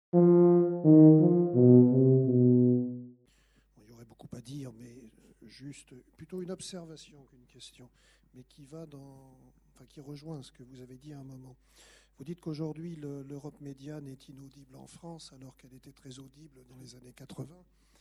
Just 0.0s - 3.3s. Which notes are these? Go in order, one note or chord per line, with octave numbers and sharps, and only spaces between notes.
F3
D#3
F3
B2
C3
B2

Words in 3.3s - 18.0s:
il y aurait beaucoup à dire, mais juste plutôt une observation qu'une question, mais qui va dans, enfin, qui rejoint ce que vous avez dit à un moment. Vous dites qu'aujourd'hui l'Europe médiane est inaudible en France, alors qu'elle était très audible dans les années 80.